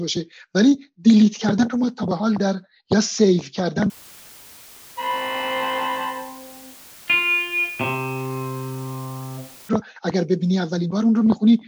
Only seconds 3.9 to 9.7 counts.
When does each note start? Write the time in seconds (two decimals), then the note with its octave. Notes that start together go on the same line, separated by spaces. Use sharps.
4.99 C4 C5 A5 B5
7.10 F4
7.81 C3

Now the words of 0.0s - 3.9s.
باشه ولی delete کردن رو ما تا به حال در یا save کردن